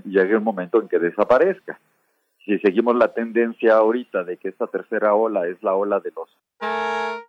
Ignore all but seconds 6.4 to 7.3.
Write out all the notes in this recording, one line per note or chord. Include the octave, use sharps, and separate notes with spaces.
A3 A#4 G#5